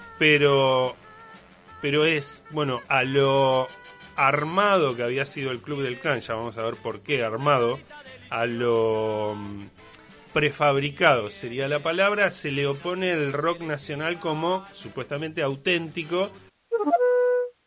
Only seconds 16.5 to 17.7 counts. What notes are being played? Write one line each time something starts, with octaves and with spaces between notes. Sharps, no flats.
A#4
G#4
D4
F5
B4